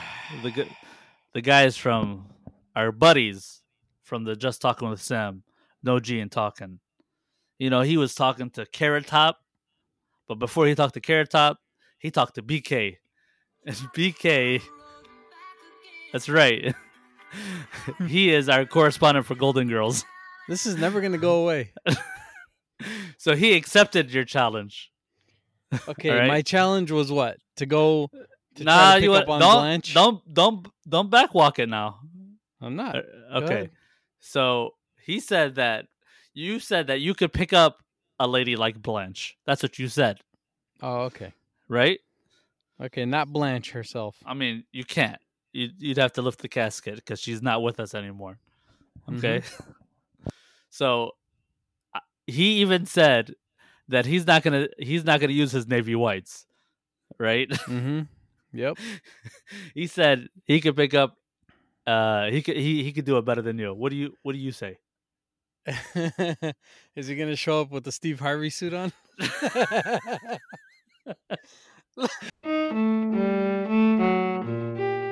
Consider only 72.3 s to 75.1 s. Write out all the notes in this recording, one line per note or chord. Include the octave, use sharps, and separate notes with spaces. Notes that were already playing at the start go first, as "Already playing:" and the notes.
D#4
A3
G3
A3
F#3
A#2
G4